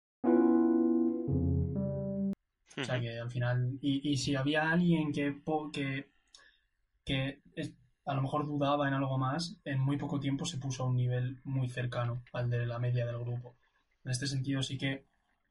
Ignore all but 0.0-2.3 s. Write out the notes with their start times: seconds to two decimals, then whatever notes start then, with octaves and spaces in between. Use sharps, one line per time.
0.24 B3 C#4 E4 F4 B4
1.28 F2 C#3
1.76 G3